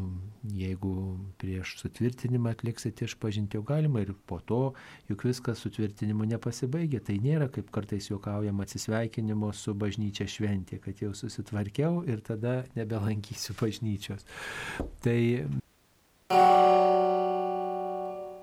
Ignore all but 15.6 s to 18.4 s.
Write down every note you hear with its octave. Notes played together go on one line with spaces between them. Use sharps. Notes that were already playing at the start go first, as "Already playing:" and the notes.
F#3 G3